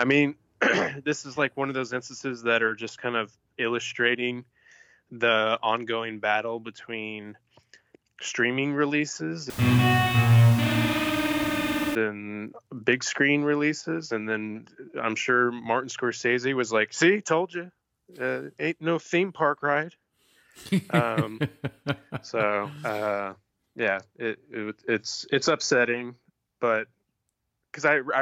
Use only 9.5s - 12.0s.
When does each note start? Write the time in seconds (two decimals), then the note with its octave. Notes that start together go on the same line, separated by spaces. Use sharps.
9.59 G#2 B2
9.79 F#4
10.14 A#2
10.58 D4 D#4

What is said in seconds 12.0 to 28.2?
and big screen releases, and then I'm sure Martin Scorsese was like, "See, told you, uh, ain't no theme park ride." um, so uh, yeah, it, it it's it's upsetting, but because I I